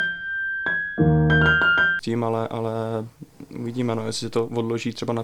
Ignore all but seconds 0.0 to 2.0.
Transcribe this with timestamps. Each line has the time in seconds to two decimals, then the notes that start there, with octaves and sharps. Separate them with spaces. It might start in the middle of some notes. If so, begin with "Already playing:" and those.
Already playing: G6
0.66 G#6
0.98 D#2 D#3 A#3
1.30 G6
1.41 F6
1.46 G6
1.62 F6
1.78 G6